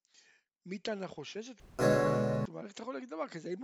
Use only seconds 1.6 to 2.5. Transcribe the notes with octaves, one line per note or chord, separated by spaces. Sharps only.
B2 D3 G#3 C#5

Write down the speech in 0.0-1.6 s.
מי תנא חוששת?